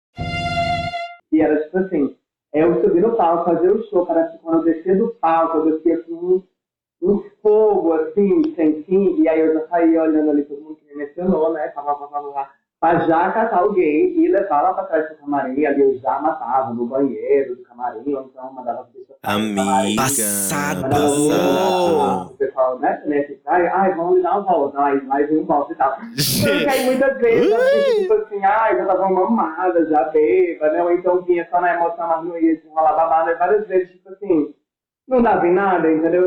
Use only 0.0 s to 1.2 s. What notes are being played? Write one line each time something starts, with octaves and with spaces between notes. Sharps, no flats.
D1 G1 E2 F5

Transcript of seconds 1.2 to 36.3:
Que era tipo assim, eu subir no palco, fazer o show, parece que quando eu descia do palco, eu descia com um, um fogo, assim, sem fim, e aí eu já saía olhando ali todo mundo que me mencionou, né? Pá, pá, pá, pá, pá, pra já catar alguém e levar lá pra trás do camarim, ali eu já matava no banheiro do camarim, ou então mandava a pessoa sair do camarim. Amiga. Passado. Passado. O pessoal, né, né, ai, ai, vamos dar uma volta, ai, mais um volta e tal. Porque aí muitas vezes, fico, tipo assim, ai, eu tava mamada, já beba, né, ou então vinha só na emoção, mas não ia desenrolar babada, e várias vezes, tipo assim, não dava em nada, entendeu?